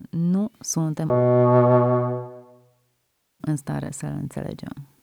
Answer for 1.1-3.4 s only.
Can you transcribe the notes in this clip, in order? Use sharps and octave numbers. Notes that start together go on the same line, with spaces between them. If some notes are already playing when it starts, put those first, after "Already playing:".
Already playing: B2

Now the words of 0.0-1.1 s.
nu suntem